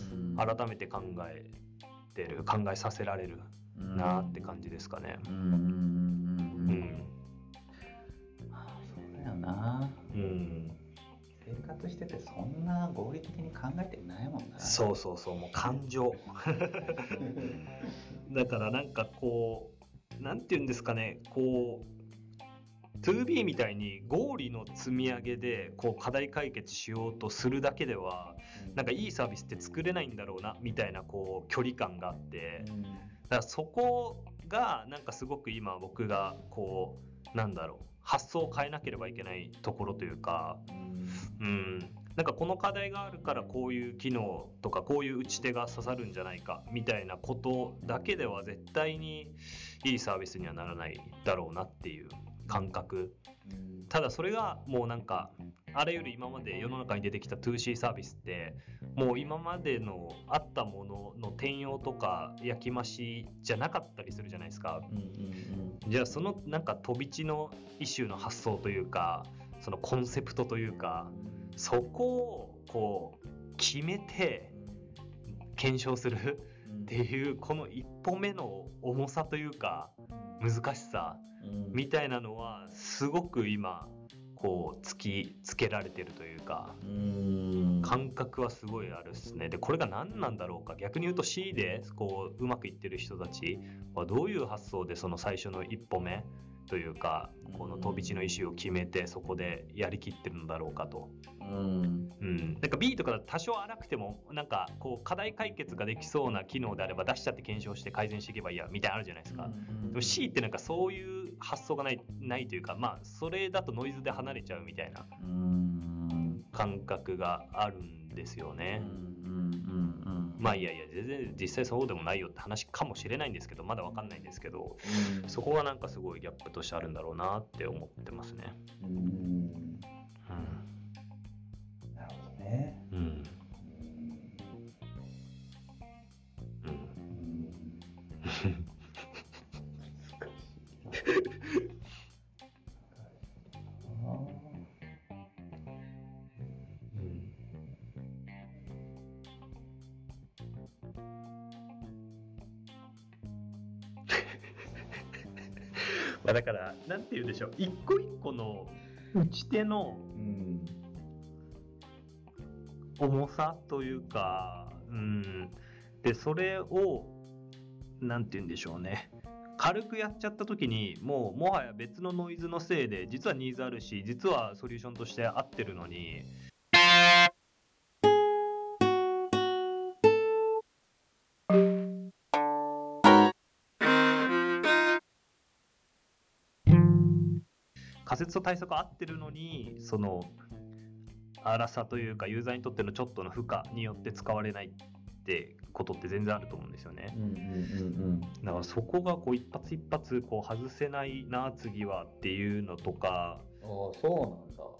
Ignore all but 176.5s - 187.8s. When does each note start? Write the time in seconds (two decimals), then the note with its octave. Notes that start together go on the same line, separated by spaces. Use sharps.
176.74 F4 C5
178.04 G#4
178.81 F#4
179.33 F#4
180.04 A4
181.50 F#3 G4
182.34 D3
183.04 G#2 B3 F#4 A#4 C#5 G5 A#5
183.80 D#3 C4
184.29 F3
184.63 D#4 F4
186.67 G#2 D#3 F3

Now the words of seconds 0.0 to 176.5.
改めて考えてる考えさせられるなって感じですかね。うんうん。うんうんううんんあそうだよな。うん。生活しててそんな合理的に考えてないもんな。そうそうそうもう感情。だからなんかこうなんて言うんですかね。こう 2B みたいに合理の積み上げでこう課題解決しようとするだけでは なんかいいサービスって作れないんだろうなみたいなこう距離感があって。うんだからそこがなんかすごく今僕がこうなんだろう発想を変えなければいけないところというかうん、なんかこの課題があるからこういう機能とかこういう打ち手が刺さるんじゃないかみたいなことだけでは絶対にいいサービスにはならないだろうなっていう感覚。うん。ただそれがもうなんか あらゆる今まで世の中に出てきた 2C サービスって もう今までのあったものの転用とか焼き増しじゃなかったりするじゃないですか。じゃあそのなんか飛び地の一種の発想というかそのコンセプトというかそこをこう決めて検証するうんっていうこの一歩目の重さというか難しさうん。みたいなのはすごく今こう突きつけられてるというか。うん感覚はすごいあるっすね。でこれが何なんだろうか。逆に言うと C でこううまくいってる人たち はどういう発想でその最初の一歩目というかこの飛び地の意思を決めてそこでやりきってるんだろうかと。うん。うん、なんか B とか多少荒くてもなんかこう課題解決ができそうな機能であれば出しちゃって検証して改善していけばいいやみたいなのあるじゃないですか。でも C ってなんかそういう発想がないないというかまあそれだとノイズで離れちゃうみたいな。うん感覚があるんですようんね。うんうんまあいやいや全然実際そうでもないよって話かもしれないんですけどまだわかんないんですけどうん。そこがなんかすごいギャップとしてあるんだろうなって思ってますね。うん。うん。なるほどね。うんなんて言うでしょう。一個一個の打ち手のうん重さというか、うん、でそれをなんて言うんでしょうね。軽くやっちゃった時にもうもはや別のノイズのせいで実はニーズあるし実はソリューションとして合ってるのに